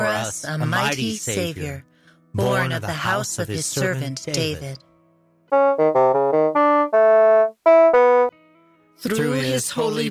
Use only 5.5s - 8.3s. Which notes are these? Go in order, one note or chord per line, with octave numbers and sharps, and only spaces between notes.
C#4
D#3
C3
C#3
D#3
D4
A3
E4
B3